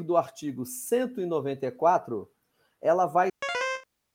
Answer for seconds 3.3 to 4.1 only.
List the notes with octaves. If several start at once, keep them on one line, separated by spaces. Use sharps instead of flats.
C#5
F5
B4
C5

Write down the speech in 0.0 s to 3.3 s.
do artigo 194, ela vai